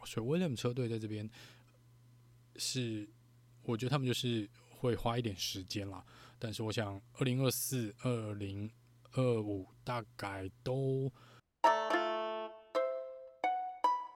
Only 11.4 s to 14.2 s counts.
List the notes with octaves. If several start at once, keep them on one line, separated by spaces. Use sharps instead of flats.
A3 D5 E5 A#5
A3 F4
C5 E5
F#5
B5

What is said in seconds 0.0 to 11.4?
所以威廉姆车队在这边是，我觉得他们就是会花一点时间啦，但是我想二零二四二零。二五大概都，